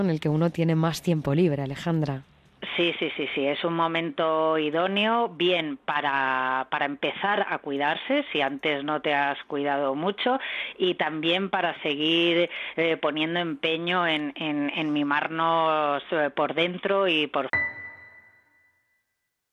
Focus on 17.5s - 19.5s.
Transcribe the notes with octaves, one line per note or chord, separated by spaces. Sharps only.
B6